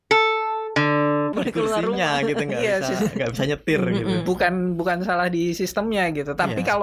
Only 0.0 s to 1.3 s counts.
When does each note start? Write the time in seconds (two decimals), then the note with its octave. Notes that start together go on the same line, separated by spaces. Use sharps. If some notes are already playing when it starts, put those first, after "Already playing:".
0.11 A4
0.76 D3